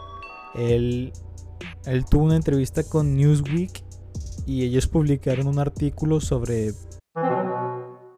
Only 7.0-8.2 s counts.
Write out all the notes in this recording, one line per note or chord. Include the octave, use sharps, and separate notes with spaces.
E3
C4
B2
F#3
B2